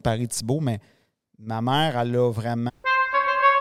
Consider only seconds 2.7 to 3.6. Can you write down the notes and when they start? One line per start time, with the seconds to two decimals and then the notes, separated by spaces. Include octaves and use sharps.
2.85 C5
3.13 C#5
3.27 C5
3.42 C#5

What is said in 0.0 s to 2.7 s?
Paré Thibault, mais ma mère, elle a vraiment